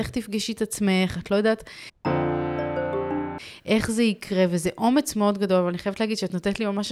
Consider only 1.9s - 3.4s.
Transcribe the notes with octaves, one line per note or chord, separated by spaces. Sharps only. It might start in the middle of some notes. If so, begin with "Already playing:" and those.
F2 D3 F3 C4 A#5
D5
C5
G4
D4